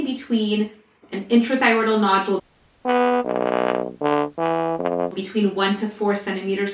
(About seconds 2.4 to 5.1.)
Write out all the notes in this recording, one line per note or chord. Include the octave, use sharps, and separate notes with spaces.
B3
B1
D3
E3
F2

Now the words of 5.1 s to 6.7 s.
between one to four centimeters